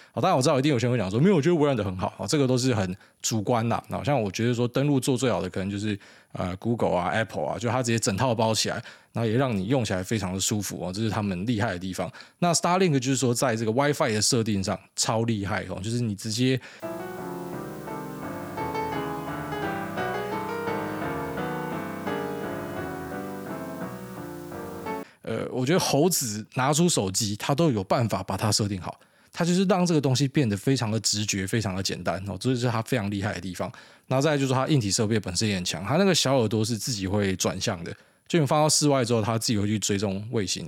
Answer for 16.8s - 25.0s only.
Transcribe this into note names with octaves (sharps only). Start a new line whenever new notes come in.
C2 A#2 F3 E4
F#4
F1 F2 C#3 F3
C#2 C3 D#3 G3 C4
C2 C3 D#3 G3 C4 A4
G#1 F#2 D3 F3
F1 E2 B2 G#3 C#4 A4
A4
D#2 C#3 E3 G#3 G#4
F1 D#2 D3
G#4
A1 G2 E3 G3 G4
B1 B2 G3 F#4
G#4
G2 E3 G#3 A4
A#4
A#1 G#2 D#3 G3 A4
F1 D#2 C#3 F3 A#3
D#2 D#3 F#3 B3
G2 E3 A3 C4
F#2 D3 G3 A#3 G#4
G#1 F#2 D3 F3
F1 E2 C#3 F#4
G2 D3 G3 B3
F#2 C#3 E3 A3 C4
C2 B2 F#3
F2 D3 F3
G1 F2 D3 G3 A#3
F#3 A3 C#4 A4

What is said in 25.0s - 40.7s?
呃，我觉得猴子拿出手机，它都有办法把它设定好，它就是让这个东西变得非常的直觉，非常的简单哦，这是它非常厉害的地方。然后再就是它硬体设备本身也很强，它那个小耳朵是自己会转向的，就你放到室外之后，它自己会去追踪卫星。